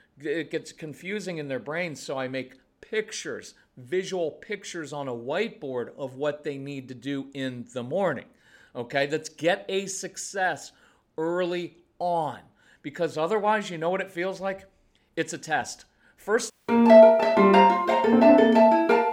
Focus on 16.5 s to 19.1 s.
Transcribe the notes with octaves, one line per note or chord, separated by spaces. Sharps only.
A#3 A#4
E5 A5
A#4
E5 A5
G3 F4
C5 F5 A#5
F4
C5 F5 A#5
A#3 A4
C4
D4 E5 A5
C4
A#3 A4
E5 A5
E4
A#4 F5 A5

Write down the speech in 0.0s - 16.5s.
it gets confusing in their brains. So I make pictures, visual pictures on a whiteboard of what they need to do in the morning. Okay, let's get a success early on because otherwise, you know what it feels like? It's a test. First